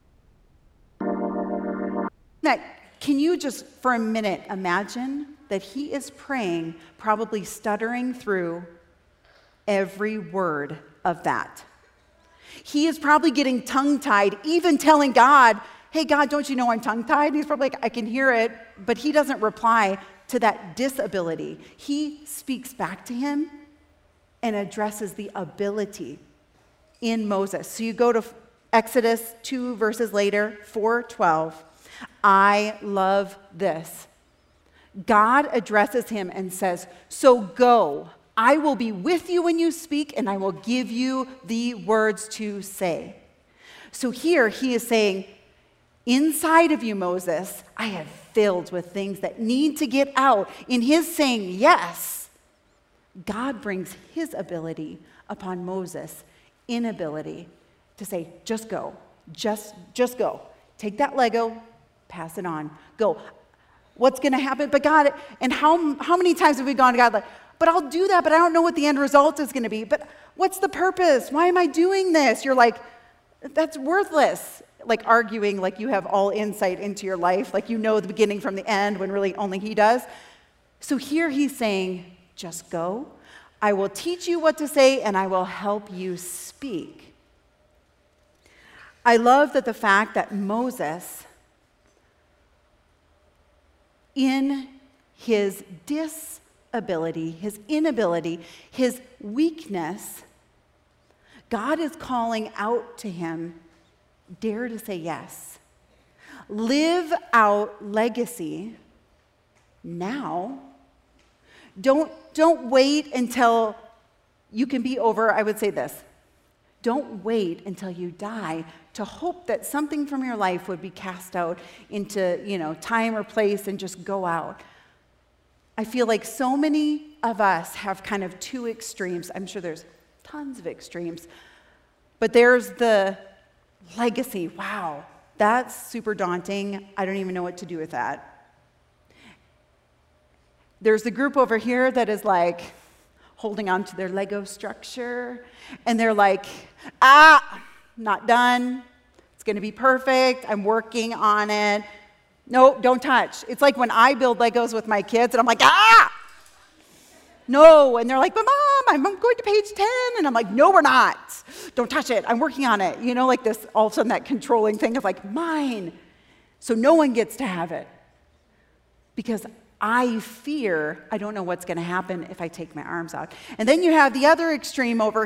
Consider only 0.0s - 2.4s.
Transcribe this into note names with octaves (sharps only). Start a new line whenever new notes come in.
G3 A#3 D4 D#4 F4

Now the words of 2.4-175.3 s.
that, can you just for a minute imagine that he is praying, probably stuttering through every word of that? He is probably getting tongue tied, even telling God, Hey, God, don't you know I'm tongue tied? And He's probably like, I can hear it, but he doesn't reply to that disability. He speaks back to him and addresses the ability in Moses. So you go to Exodus 2 verses later, 4:12. I love this. God addresses him and says, "So go. I will be with you when you speak and I will give you the words to say." So here he is saying, Inside of you, Moses, I have filled with things that need to get out. In his saying yes, God brings his ability upon Moses' inability to say, just go, just, just go. Take that Lego, pass it on, go. What's going to happen? But God, and how, how many times have we gone to God like, but I'll do that, but I don't know what the end result is going to be. But what's the purpose? Why am I doing this? You're like, that's worthless like arguing like you have all insight into your life, like you know the beginning from the end when really only he does. So here he's saying, just go. I will teach you what to say and I will help you speak. I love that the fact that Moses, in his disability, his inability, his weakness, God is calling out to him dare to say yes. Live out legacy now. Don't, don't wait until you can be over. I would say this don't wait until you die to hope that something from your life would be cast out into you know time or place and just go out i feel like so many of us have kind of two extremes i'm sure there's tons of extremes but there's the Legacy, wow, that's super daunting. I don't even know what to do with that. There's a group over here that is like holding on to their Lego structure, and they're like, ah, not done. It's gonna be perfect. I'm working on it. No, don't touch. It's like when I build Legos with my kids, and I'm like, ah, no. And they're like, but mom, I'm going to page 10. And I'm like, no, we're not. Don't touch it. I'm working on it. You know, like this, all of a sudden, that controlling thing of like, mine. So no one gets to have it. Because I fear I don't know what's going to happen if I take my arms out. And then you have the other extreme over